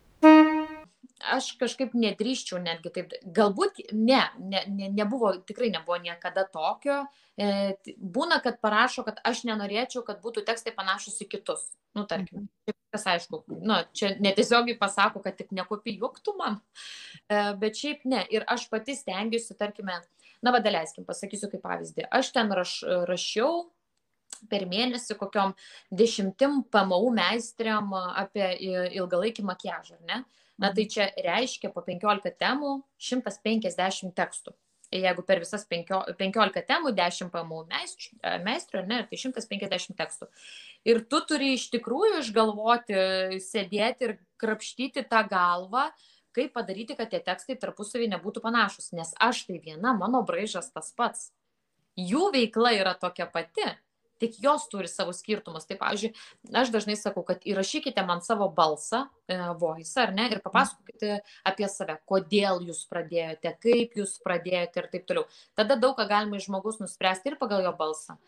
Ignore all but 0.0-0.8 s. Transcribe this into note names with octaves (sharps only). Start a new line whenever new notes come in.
D#4